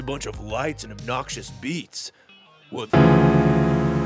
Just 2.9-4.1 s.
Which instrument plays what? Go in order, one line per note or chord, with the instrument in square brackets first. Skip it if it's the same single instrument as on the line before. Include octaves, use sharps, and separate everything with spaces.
[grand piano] D2 C#3 E3 F3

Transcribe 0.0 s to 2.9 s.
a bunch of lights and obnoxious beats. What